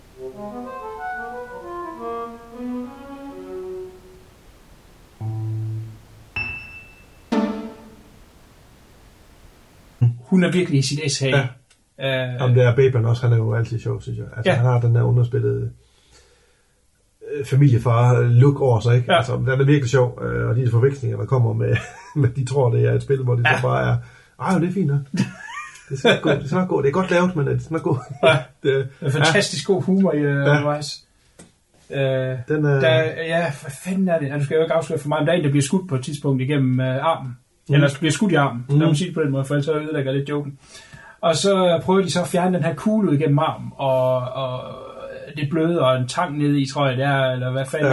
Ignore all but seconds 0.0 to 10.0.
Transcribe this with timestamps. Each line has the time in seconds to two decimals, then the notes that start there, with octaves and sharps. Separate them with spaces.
0.13 C3
0.33 G#3
0.48 B3
0.64 C5
0.81 A4
0.98 F#5
1.14 A#3
1.31 B4
1.48 F#3
1.60 F4
1.81 E4
1.94 A#3
2.53 B3
2.88 C#4
3.33 F#3
5.21 A2
6.36 E7
7.32 G#3 A3 D4 A4 D5